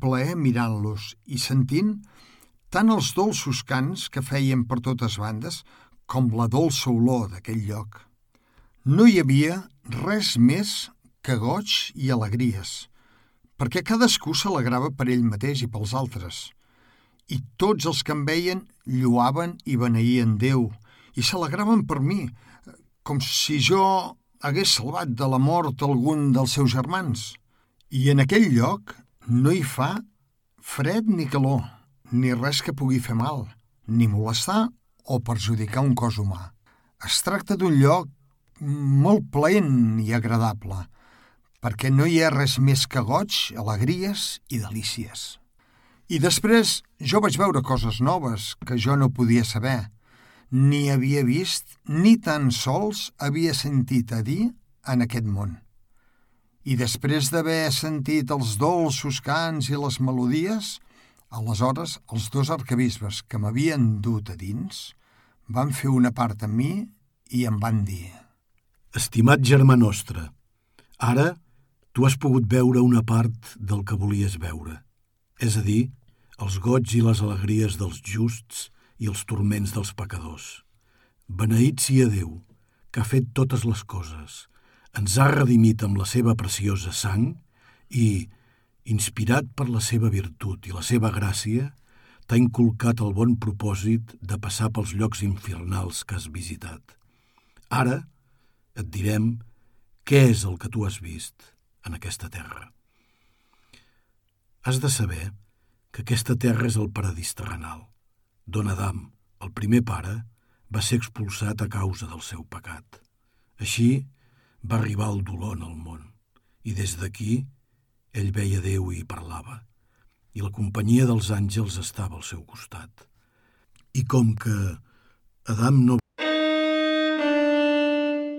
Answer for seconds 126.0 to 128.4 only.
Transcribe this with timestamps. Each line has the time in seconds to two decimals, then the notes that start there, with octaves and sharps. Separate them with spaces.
126.19 D#4
127.18 D4